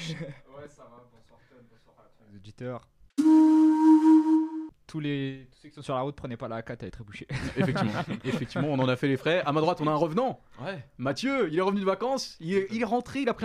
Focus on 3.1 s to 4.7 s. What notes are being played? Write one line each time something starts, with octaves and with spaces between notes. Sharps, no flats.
C#4
D#4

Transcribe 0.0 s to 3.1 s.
Ouais, ça va, bonsoir Tom, bonsoir à tous les auditeurs.